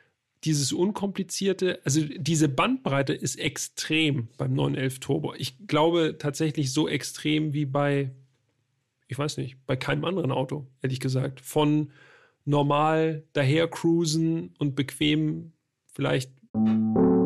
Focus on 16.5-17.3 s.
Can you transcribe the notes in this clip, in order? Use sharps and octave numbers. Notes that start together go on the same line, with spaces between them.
A2
F#3 C4 F#4 A4